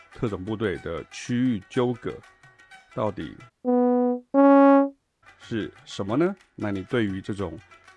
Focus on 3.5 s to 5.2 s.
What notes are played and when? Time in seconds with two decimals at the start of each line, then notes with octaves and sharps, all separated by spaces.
3.66 B3
4.35 C#4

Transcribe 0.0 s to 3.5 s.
特种部队的区域纠葛，到底